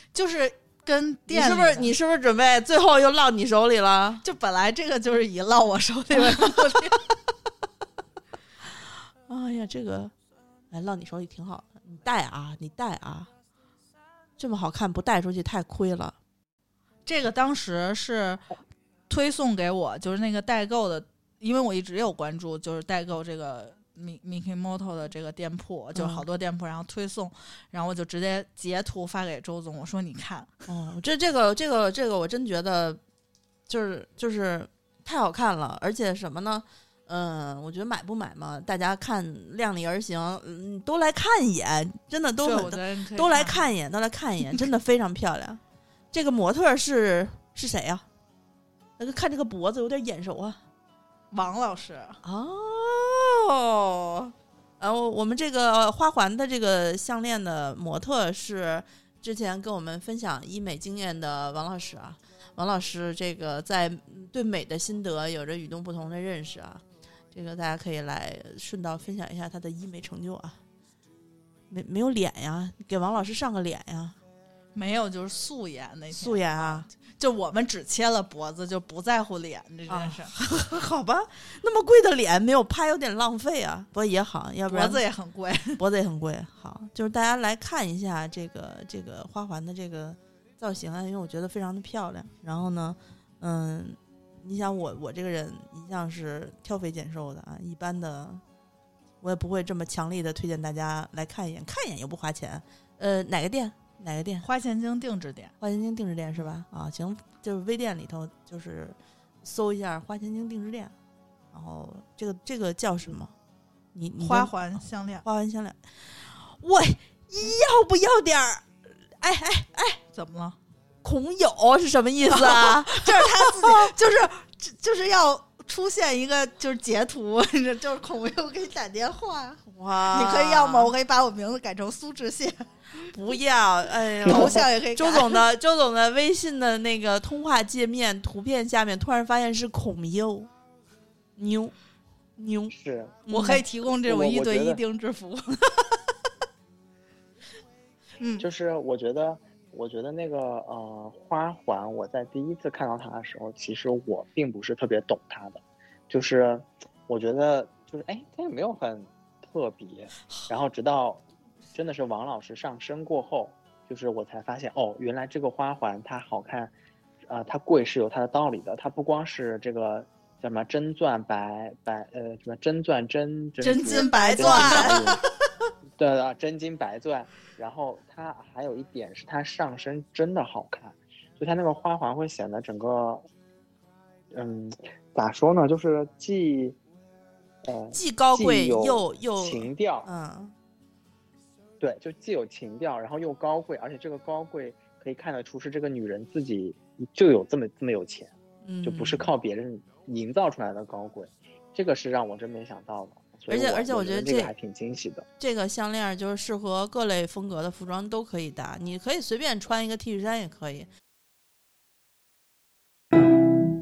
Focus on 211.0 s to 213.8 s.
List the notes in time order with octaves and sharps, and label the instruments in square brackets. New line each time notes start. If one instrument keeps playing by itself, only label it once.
[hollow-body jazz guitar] C2 F#2 E3 E4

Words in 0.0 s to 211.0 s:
就是跟店是不是你是不是准备最后又落你手里了？就本来这个就是以落我手里为目的，哎呀，这个，哎，落你手里挺好的，你戴啊，你戴啊，这么好看不带出去太亏了。这个当时是推送给我，就是那个代购的，因为我一直有关注，就是代购这个 Mi Mikimoto 的这个店铺，就好多店铺，然后推送，然后我就直接截图发给周总，我说你看，哦，这这个这个这个，我真觉得就是就是太好看了，而且什么呢？嗯，我觉得买不买嘛，大家看量力而行，嗯，都来看一眼，真的都对，很都来看。一眼，都来看一眼，真的非常漂亮。这个模特是是谁呀、那个看这个脖子有点眼熟啊。王老师，哦，然后我们这个花环的这个项链的模特是之前跟我们分享医美经验的王老师啊。王老师这个在对美的心得有着与众不同的认识啊。这个大家可以来顺道分享一下他的医美成就啊。没没有脸呀，给王老师上个脸呀，没有就是素颜那天素颜啊，就我们只切了脖子，就不在乎脸这啊件事。好吧，那么贵的脸没有拍有点浪费啊，不过也好，要不然脖子也很贵，脖子也很贵。好，就是大家来看一下这个这个花环的这个造型啊，因为我觉得非常的漂亮。然后呢，嗯，你想我我这个人一向是挑肥拣瘦的啊，一般的我也不会这么强力的推荐大家来看一眼，看一眼又不花钱。呃，哪个店？哪个店？花钱精定制店。花钱精定制店是吧？啊，行，就是微店里头就是搜一下花钱精定制店，然后这个这个叫什么？你你花环项链花环项链，喂，要不要点儿？哎哎，怎么了？孔友是什么意思啊？就是他自己，就是就就是要出现一个就是截图，就是孔佑给你打电话，哇，你可以要吗？我可以把我名字改成苏志燮，不要，哎呀，头像也可以。周总的 周总的微信的那个通话界面图片下面突然发现是孔佑，牛牛，是。我可以提供这种一对一定制服。务。嗯，就是我觉得，我觉得那个呃花环，我在第一次看到它的时候，其实我并不是特别懂它的，就是我觉得就是哎，它也没有很特别，然后直到真的是王老师上身过后，就是我才发现哦，原来这个花环它好看，呃，它贵是有它的道理的，它不光是这个。叫什么真钻白白呃什么真钻真真真金白钻对的，真金白钻。然后它还有一点是它上身真的好看，就它那个花环会显得整个，嗯，咋说呢，就是既，呃，既高贵又又情调，嗯，对，就既有情调，然后又高贵，而且这个高贵可以看得出是这个女人自己就有这么这么有钱，嗯就不是靠别人营造出来的高贵，这个是让我真没想到的。而且而且我我觉得这这个还挺惊喜的。这个项链就是适合各类风格的服装都可以搭，你可以随便穿一个 T 恤衫也可以，